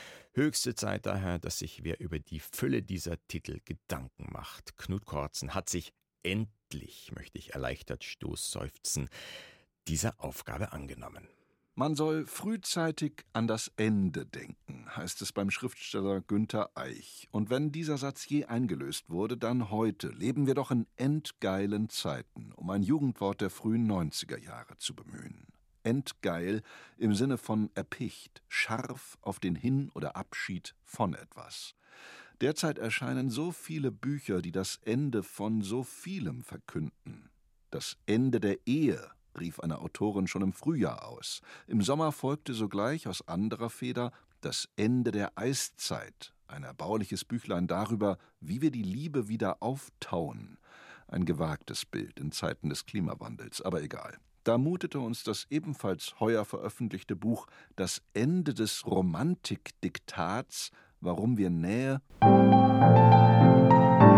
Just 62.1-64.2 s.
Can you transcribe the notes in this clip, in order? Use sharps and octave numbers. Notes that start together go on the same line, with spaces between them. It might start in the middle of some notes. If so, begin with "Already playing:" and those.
A2 G3 C4 G5
G5
A#2 F3 A3 G5
A5
G5
C3 F3 A3 C4
A#5
A2 G3 D4 A5